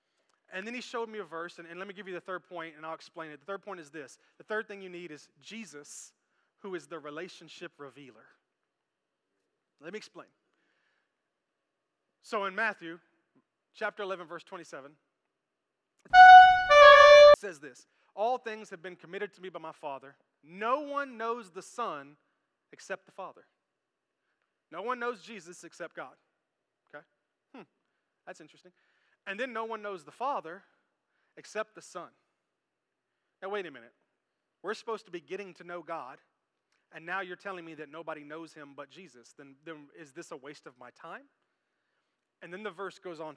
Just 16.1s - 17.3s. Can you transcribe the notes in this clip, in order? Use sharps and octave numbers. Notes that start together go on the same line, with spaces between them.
F#5
F#5
D5
C#5
D5